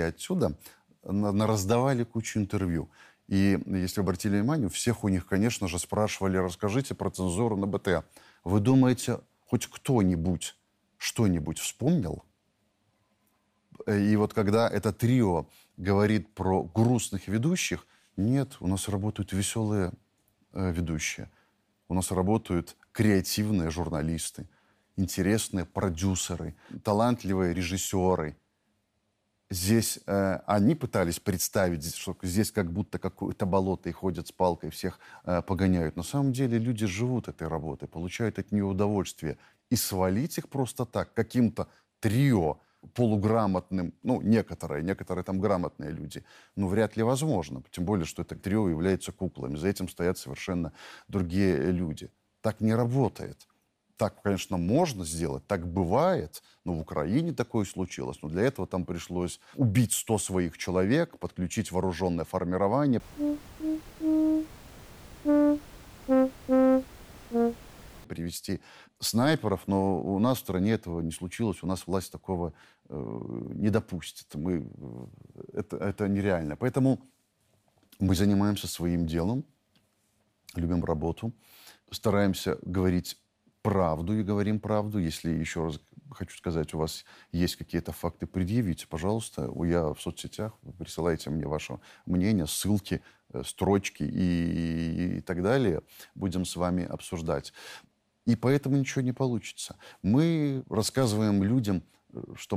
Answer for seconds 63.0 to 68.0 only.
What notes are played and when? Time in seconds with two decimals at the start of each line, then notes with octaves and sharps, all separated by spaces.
63.19 D4
63.61 D#4
64.02 D#4
65.27 D4
66.09 C4
66.50 C4
67.33 A#3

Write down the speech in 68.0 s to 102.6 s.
привести снайперов, но у нас в стране этого не случилось, у нас власть такого э, не допустит. Мы, э, это, это нереально. Поэтому мы занимаемся своим делом, любим работу, стараемся говорить правду и говорим правду. Если, еще раз хочу сказать, у вас есть какие-то факты, предъявите, пожалуйста. Я в соцсетях, присылайте мне ваше мнение, ссылки, э, строчки и, и так далее. Будем с вами обсуждать. И поэтому ничего не получится. Мы рассказываем людям, э, что